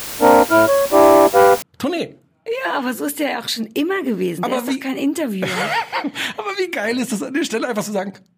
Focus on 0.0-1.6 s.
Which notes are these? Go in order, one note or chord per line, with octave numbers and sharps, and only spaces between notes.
A#3 C4 D4 A#4
A2 E4 F6
C#5
D4 E4 G4 D5
G4 B4 F5